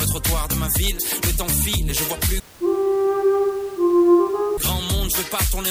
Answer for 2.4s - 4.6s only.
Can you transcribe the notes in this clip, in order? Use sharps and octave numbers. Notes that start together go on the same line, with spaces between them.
F4
G4
F4
F4
F4
G4
G#4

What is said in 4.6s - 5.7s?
grand monde. Je veux pas tourner